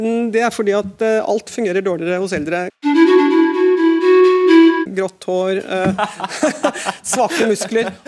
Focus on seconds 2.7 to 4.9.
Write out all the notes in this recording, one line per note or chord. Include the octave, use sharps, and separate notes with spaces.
D4
E4
F#4
D4
E4
F#4
E4
F#4
F#4
E4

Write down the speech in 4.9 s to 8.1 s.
Grått hår, svake muskler.